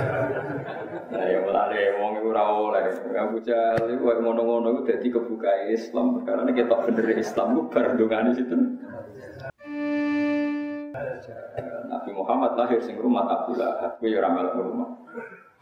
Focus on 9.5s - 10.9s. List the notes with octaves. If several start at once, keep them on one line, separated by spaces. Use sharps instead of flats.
D4 D5